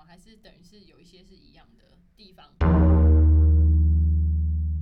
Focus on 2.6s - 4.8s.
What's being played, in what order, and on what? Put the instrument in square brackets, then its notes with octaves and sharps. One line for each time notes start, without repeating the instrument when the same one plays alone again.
[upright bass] D#2 F3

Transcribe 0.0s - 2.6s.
还是等于是有一些是一样的地方？